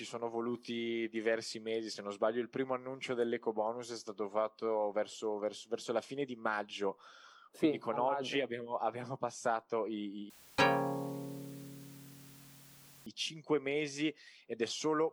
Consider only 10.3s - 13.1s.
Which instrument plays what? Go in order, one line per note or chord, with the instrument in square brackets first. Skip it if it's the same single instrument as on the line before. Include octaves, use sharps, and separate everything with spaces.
[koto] C#3 F3 G3 A#3 C#5 G5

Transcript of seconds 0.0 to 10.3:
sono voluti diversi mesi, se non sbaglio il primo annuncio dell'eco bonus è stato fatto verso, verso, verso la fine di maggio quindi sì, con oggi abbiamo, abbiamo, passato i,